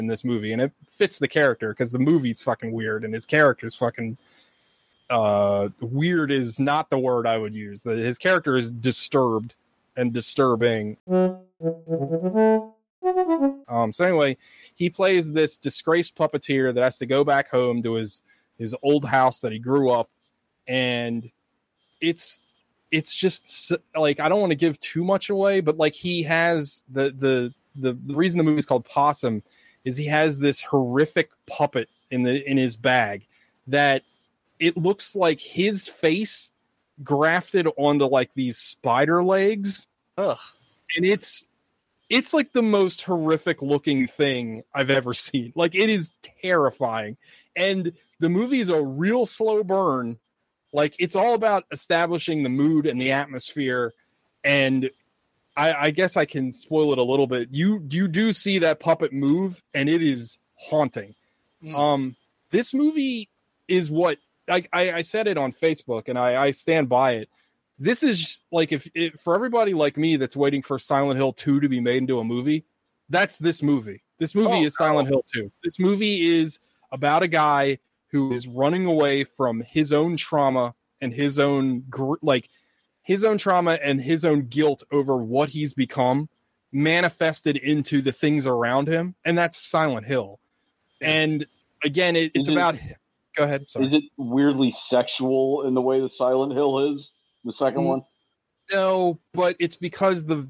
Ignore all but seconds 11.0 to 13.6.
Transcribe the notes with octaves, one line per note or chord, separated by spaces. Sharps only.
F#3
E3
E3
C#3
E3
F#3
A3
F#4
F#4
E4
C#4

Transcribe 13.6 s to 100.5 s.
Um so anyway, he plays this disgraced puppeteer that has to go back home to his his old house that he grew up and it's it's just like I don't want to give too much away, but like he has the the the, the reason the movie's called Possum is he has this horrific puppet in the in his bag that it looks like his face grafted onto like these spider legs Ugh. and it's it's like the most horrific looking thing I've ever seen. Like it is terrifying. And the movie is a real slow burn. Like it's all about establishing the mood and the atmosphere. And I, I guess I can spoil it a little bit. You you do see that puppet move, and it is haunting. Mm. Um, this movie is what I, I, I said it on Facebook, and I, I stand by it this is like if, if for everybody like me that's waiting for Silent Hill 2 to be made into a movie, that's this movie. This movie Oh, is Silent Hill 2. This movie is about a guy who is running away from his own trauma and his own gr- like his own trauma and his own guilt over what he's become manifested into the things around him and that's Silent Hill. And again, it, it's Is it- about Go ahead. Sorry. Is it weirdly sexual in the way the Silent Hill is? The second Mm, one. No, but it's because the